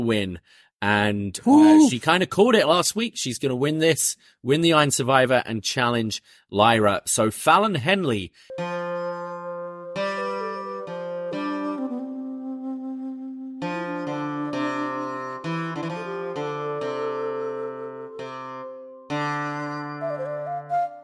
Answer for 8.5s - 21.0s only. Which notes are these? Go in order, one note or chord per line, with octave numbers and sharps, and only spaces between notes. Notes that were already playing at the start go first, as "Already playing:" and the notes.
Already playing: C5
F3
G3 D5
B4
A4
C5
B4
F3 C5
G3 D4
C4
B3
C4
F3 D4
E4
D4
D3
C3
E3 E4
D3 E4
E3
F3
A4
G4
D3 A4
C3
C3
D3
E5
D5
C5
D5
F5
F5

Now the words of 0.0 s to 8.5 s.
win. And uh, she kind of called it last week. She's going to win this, win the Iron Survivor, and challenge Lyra. So Fallon Henley